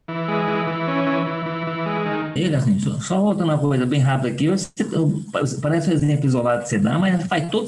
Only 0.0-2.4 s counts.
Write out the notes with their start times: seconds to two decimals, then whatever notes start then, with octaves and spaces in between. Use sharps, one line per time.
0.08 E3
0.28 G#3
0.47 E3
0.67 E3
0.87 C#4
1.06 E3
1.27 E3
1.46 E3
1.67 E3
1.86 G#3
2.06 D#3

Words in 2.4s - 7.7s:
ele, assim, só, voltando uma coisa bem rápida aqui, parece um exemplo isolado que você dá, mas faz todo